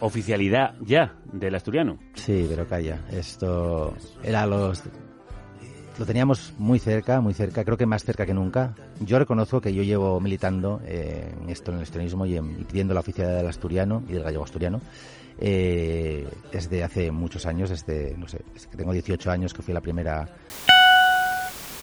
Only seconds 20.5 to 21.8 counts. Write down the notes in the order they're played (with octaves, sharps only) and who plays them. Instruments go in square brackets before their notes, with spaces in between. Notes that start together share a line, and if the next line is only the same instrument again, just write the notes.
[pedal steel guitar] F#5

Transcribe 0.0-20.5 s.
oficialidad ya del asturiano. Sí, pero calla, esto era los lo teníamos muy cerca, muy cerca, creo que más cerca que nunca. Yo reconozco que yo llevo militando eh, en esto, en el asturianismo y, en, y, pidiendo la oficialidad del asturiano y del gallego asturiano eh, desde hace muchos años, desde, no sé, desde que tengo 18 años que fui a la primera